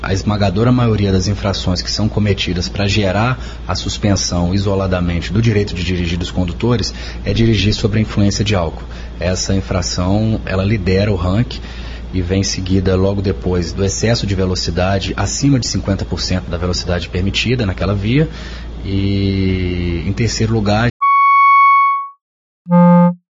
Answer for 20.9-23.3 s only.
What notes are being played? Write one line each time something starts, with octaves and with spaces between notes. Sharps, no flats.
C#6
F3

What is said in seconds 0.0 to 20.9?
a esmagadora maioria das infrações que são cometidas para gerar a suspensão isoladamente do direito de dirigir dos condutores é dirigir sob a influência de álcool. Essa infração, ela lidera o ranking e vem seguida logo depois do excesso de velocidade acima de 50% da velocidade permitida naquela via. E em terceiro lugar a